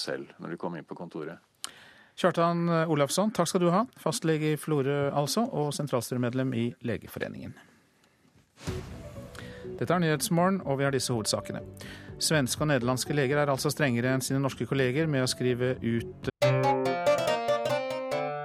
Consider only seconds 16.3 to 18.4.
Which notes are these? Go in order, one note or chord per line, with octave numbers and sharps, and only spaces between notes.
C3 D4
C#4
F3
D4
E4
A#3 D#4
D4
D#4
C4 D4
D#4
D3 E4